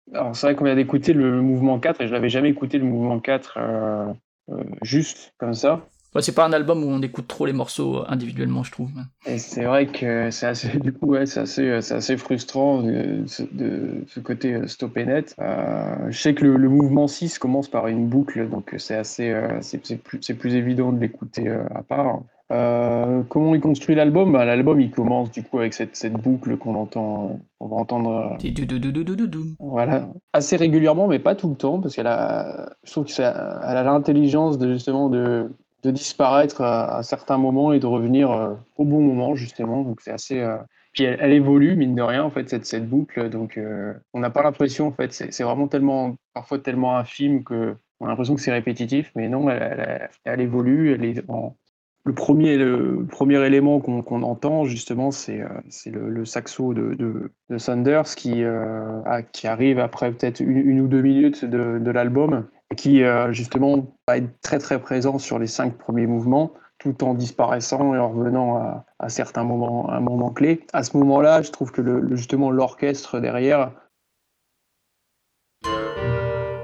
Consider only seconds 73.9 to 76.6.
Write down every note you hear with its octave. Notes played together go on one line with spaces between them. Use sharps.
A2 D3 D4 A#4 C6
E1 A#2 G3